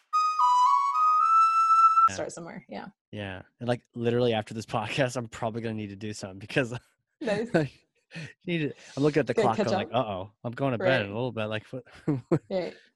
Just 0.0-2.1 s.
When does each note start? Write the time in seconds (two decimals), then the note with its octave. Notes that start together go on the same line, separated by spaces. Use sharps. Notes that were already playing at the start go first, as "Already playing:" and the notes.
0.13 D#6
0.40 B5
0.66 C#6
0.93 D#6
1.20 E6